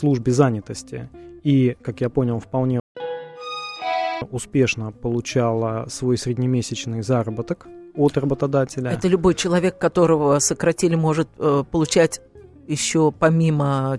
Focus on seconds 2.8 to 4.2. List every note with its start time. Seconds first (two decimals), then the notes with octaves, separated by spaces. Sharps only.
2.97 B4 G#5
3.40 D#6
3.82 E4 F#5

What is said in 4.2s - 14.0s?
успешно получала свой среднемесячный заработок от работодателя. Это любой человек, которого сократили, может э, получать еще помимо